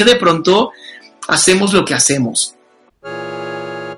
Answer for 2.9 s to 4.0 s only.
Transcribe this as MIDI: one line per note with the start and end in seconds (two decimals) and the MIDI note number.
3.04 3.93 46
3.04 3.93 52
3.04 3.93 68
3.04 3.93 73
3.04 3.93 89